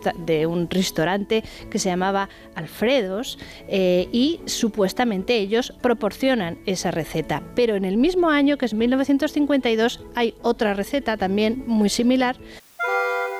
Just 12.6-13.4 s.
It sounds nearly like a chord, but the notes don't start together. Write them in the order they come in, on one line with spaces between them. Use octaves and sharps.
F5 B4 G4